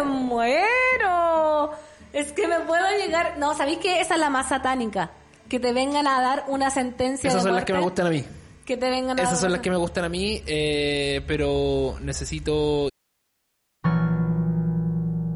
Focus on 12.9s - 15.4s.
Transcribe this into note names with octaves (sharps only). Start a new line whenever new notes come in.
A#1 E3 F#3 C#6 F6 A6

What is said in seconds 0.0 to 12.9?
muero! Es que me puedo llegar... No, ¿sabéis que esa es la más satánica? Que te vengan a dar una sentencia Esas de son las que me gustan a mí. Que te vengan a Esas son las que me gustan a mí, eh, pero necesito